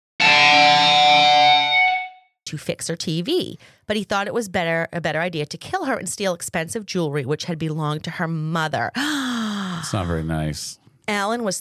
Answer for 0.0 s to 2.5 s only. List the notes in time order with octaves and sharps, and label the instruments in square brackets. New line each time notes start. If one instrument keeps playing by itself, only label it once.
[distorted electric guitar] F#5 A5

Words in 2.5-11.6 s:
to fix her TV, but he thought it was better a better idea to kill her and steal expensive jewelry which had belonged to her mother. it's not very nice. Alan was